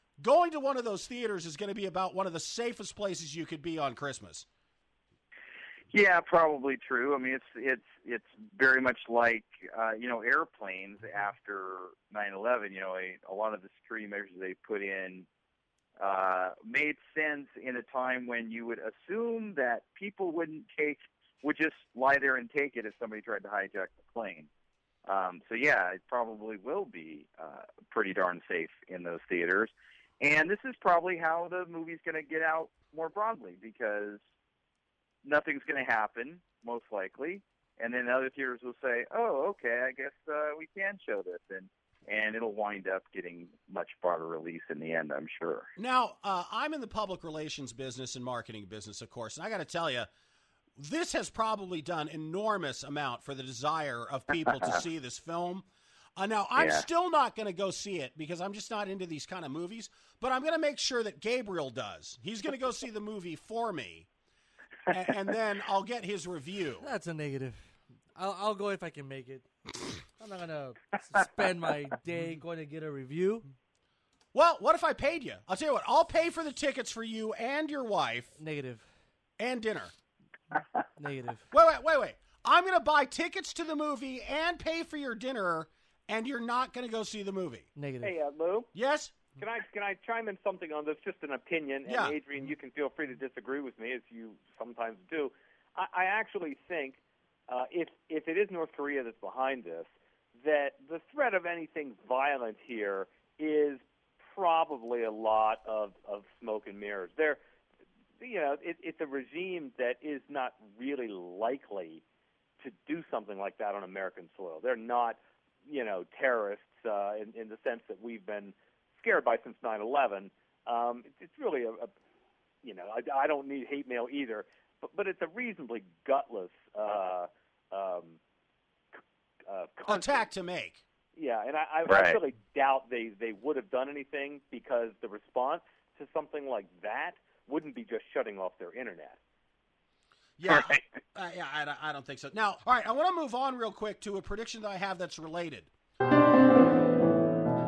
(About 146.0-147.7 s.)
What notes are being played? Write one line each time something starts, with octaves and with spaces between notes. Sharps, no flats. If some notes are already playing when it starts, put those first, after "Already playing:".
Already playing: B2 G4 C5
B2 D4
C4
C4
A2 E3 B3
A2 E3
B2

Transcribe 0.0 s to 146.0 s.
going to one of those theaters is going to be about one of the safest places you could be on Christmas. Yeah, probably true. I mean, it's it's it's very much like uh, you know airplanes after nine eleven. You know, a, a lot of the security measures they put in uh, made sense in a time when you would assume that people wouldn't take would just lie there and take it if somebody tried to hijack the plane. Um, so yeah, it probably will be uh, pretty darn safe in those theaters. And this is probably how the movie's going to get out more broadly because nothing's going to happen, most likely. And then other theaters will say, "Oh, okay, I guess uh, we can show this," and and it'll wind up getting much broader release in the end, I'm sure. Now, uh, I'm in the public relations business and marketing business, of course, and I got to tell you, this has probably done enormous amount for the desire of people to see this film. Uh, now, I'm Yeah. still not going to go see it because I'm just not into these kind of movies, but I'm going to make sure that Gabriel does. He's going to go see the movie for me, and, and then I'll get his review. That's a negative. I'll, I'll go if I can make it. I'm not gonna spend my day going to get a review. Well, what if I paid you? I'll tell you what, I'll pay for the tickets for you and your wife. Negative. And dinner. Negative. Wait, wait, wait, wait. I'm going to buy tickets to the movie and pay for your dinner, and you're not going to go see the movie. Negative. Hey, uh, Lou. Yes. Can I can I chime in something on this? Just an opinion, and Yeah. Adrian, you can feel free to disagree with me as you sometimes do. I, I actually think uh, if if it is North Korea that's behind this, that the threat of anything violent here is probably a lot of of smoke and mirrors. There, you know, it, it's a regime that is not really likely to do something like that on American soil. They're not, you know, terrorists uh, in, in the sense that we've been scared by since 9/11. Um, it's, it's really a, a, you know, I, I don't need hate mail either, but but it's a reasonably gutless uh, um, uh. Attack to make. Yeah, and I, I, I really doubt they they would have done anything because the response to something like that wouldn't be just shutting off their internet. Yeah, uh, yeah, I, don't- I don't think so. Now, all right, I want to move on real quick to a prediction that I have that's related.